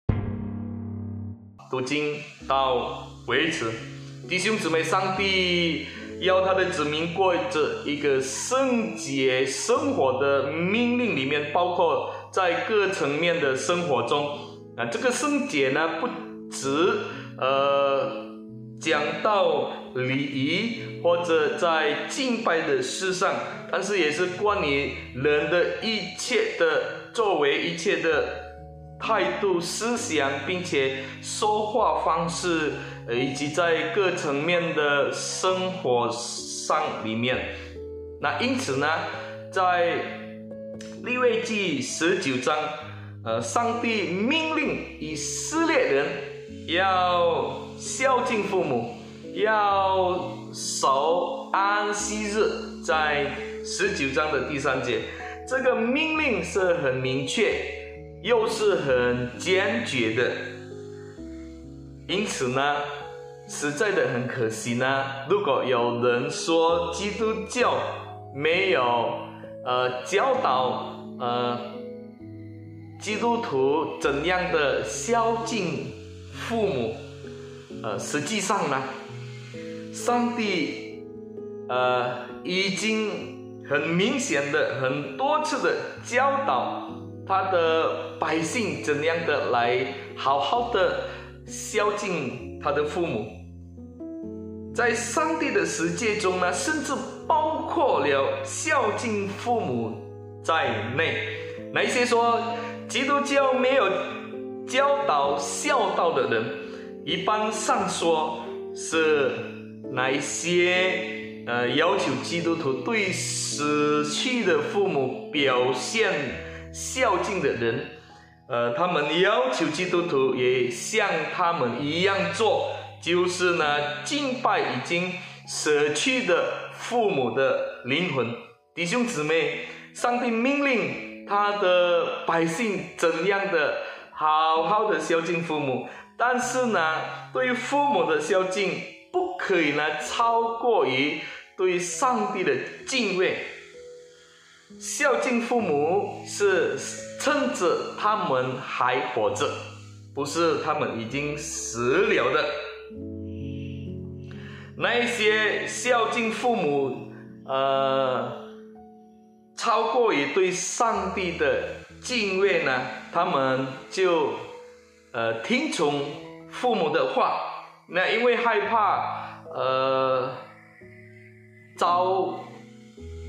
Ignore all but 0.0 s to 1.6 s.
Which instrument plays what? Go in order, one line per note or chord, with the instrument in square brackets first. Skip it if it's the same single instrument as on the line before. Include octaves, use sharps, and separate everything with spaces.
[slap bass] G2 A#3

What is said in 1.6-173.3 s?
读经到为止，弟兄姊妹，上帝。要他的子民过着一个圣洁生活的命令里面，包括在各层面的生活中啊，这个圣洁呢，不止呃讲到礼仪或者在敬拜的事上，但是也是关于人的一切的作为、一切的态度、思想，并且说话方式。以及在各层面的生活上里面，那因此呢，在利未记十九章，呃，上帝命令以色列人要孝敬父母，要守安息日，在十九章的第三节，这个命令是很明确，又是很坚决的，因此呢。实在的很可惜呢。如果有人说基督教没有呃教导呃基督徒怎样的孝敬父母，呃，实际上呢，上帝呃已经很明显的很多次的教导他的百姓怎样的来好好的孝敬他的父母。在上帝的世界中呢，甚至包括了孝敬父母在内。那些说基督教没有教导孝道的人，一般上说是那一些呃要求基督徒对死去的父母表现孝敬的人，呃，他们要求基督徒也像他们一样做。就是呢，敬拜已经舍去的父母的灵魂，弟兄姊妹，上帝命令他的百姓怎样的好好的孝敬父母，但是呢，对于父母的孝敬不可以呢超过于对上帝的敬畏。孝敬父母是趁着他们还活着，不是他们已经死了的。那一些孝敬父母，呃，超过于对上帝的敬畏呢，他们就呃听从父母的话，那因为害怕呃遭